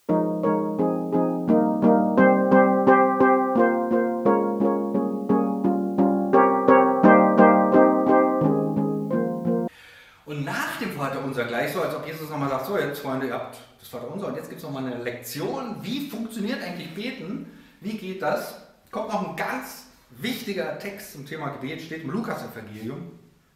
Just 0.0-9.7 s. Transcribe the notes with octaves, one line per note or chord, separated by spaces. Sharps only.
F3 G#3 D#4 A#4 C#5
F3 G#3 D#4 A#4 C#5
F3 C4 D#4 G#4
F3 C4 D#4 G#4
G3 A#3 D#4
G3 A#3 D#4
G3 C4 G4 C5
G3 C4 G4 C5
C4 G4 C5
C4 G4 C5
A#3 F4 C5
A#3 F4 C5
G#3 C#4 F4 A#4 C#5
G#3 C#4 F4 A#4 C#5
G3 A#3 C#4 G#4 C#5
G3 A#3 C#4 G#4 C#5
G3 C#4 F4
G3 C#4 F4
C4 G4 A#4 C#5
C4 G4 A#4 C#5
G3 A#3 D#4 G4 C5
G3 A#3 D#4 G4 C5
C4 D#4 G4 C5
C4 D#4 G4 C5
D#3 G#3 C#4 G#4
D#3 G#3 C#4 G#4
F3 A#3 F4 C5
F3 A#3 F4 C5